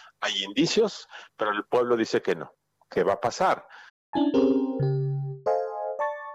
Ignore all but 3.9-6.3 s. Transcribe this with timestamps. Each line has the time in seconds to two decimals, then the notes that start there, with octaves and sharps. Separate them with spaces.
4.13 C#4 D4 E4 G#5 A5
4.34 C4 C#4 G4 G#4 A#4 C5
4.80 C#3 G4
5.46 A4 C5 D#5 F5 G#5
5.99 D5 A5 C#6 A6